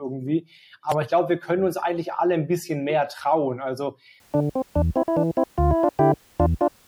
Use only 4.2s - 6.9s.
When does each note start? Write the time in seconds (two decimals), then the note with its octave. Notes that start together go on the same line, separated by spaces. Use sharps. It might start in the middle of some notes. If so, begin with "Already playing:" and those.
4.34 D3 D4
4.55 C4
4.75 E2 D4
4.96 C4 E4
5.08 E4
5.16 E3 D4
5.37 C4 E4
5.58 D2 F4
5.71 E4
5.83 D4 F4
5.99 D3 E4 G4
6.40 E2 D4 F4
6.61 D4 F4